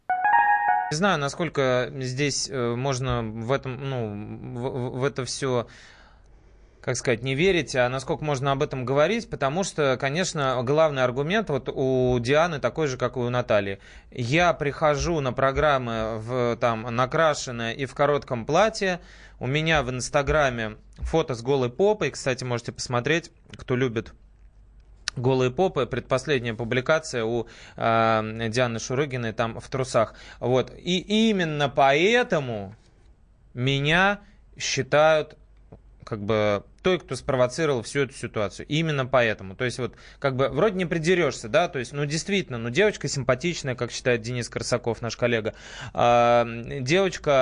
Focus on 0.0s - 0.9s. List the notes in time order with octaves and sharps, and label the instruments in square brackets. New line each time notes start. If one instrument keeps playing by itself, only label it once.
[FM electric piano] F#5
G#5
A#5
G#5
F#5